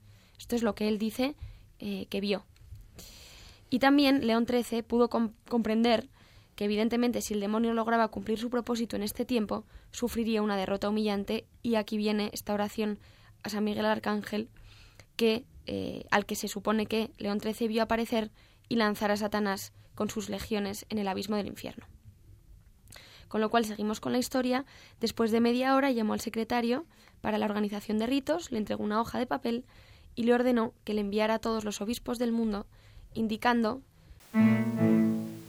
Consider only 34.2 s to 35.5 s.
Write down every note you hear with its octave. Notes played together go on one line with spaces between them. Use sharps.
A3
A#2
A2 E3 A3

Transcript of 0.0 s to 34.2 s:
Esto es lo que él dice eh, que vio. Y también León XIII pudo comprender que evidentemente si el demonio lograba cumplir su propósito en este tiempo, sufriría una derrota humillante y aquí viene esta oración a San Miguel Arcángel que, eh, al que se supone que León XIII vio aparecer y lanzar a Satanás con sus legiones en el abismo del infierno. Con lo cual seguimos con la historia. Después de media hora llamó al secretario para la organización de ritos, le entregó una hoja de papel y le ordenó que le enviara a todos los obispos del mundo, indicando